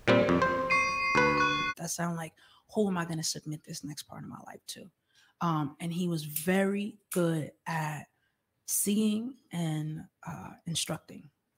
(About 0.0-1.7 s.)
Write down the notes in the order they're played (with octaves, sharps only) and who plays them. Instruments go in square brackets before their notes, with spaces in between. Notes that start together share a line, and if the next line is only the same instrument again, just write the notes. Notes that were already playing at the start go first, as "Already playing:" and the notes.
[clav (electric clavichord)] A#2 G3 C4
F2
C5
[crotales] C#6 C7 D#7
[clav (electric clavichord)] D2 B4
[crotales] C#6 F#6